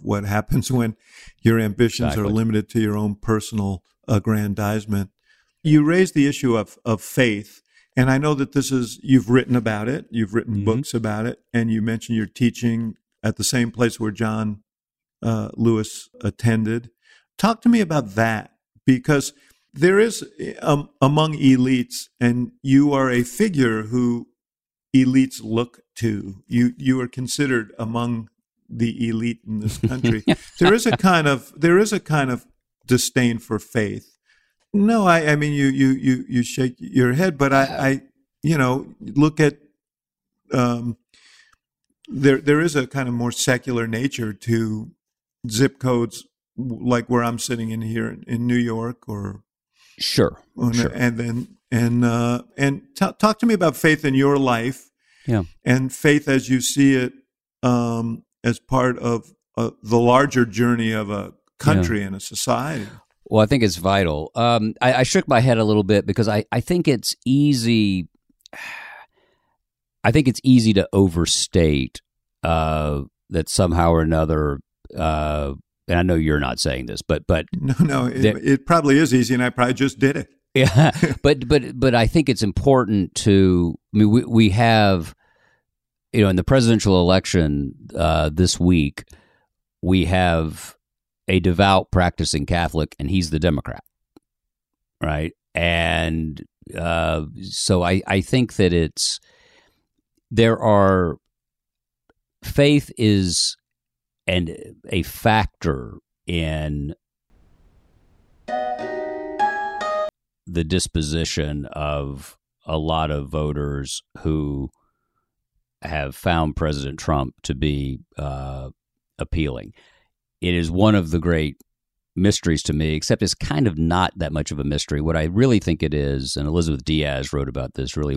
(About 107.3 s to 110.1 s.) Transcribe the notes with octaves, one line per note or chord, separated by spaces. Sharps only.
B3 D#5 F#5
D#4 F#4 G4
A3 G4 G#5
D#5 F5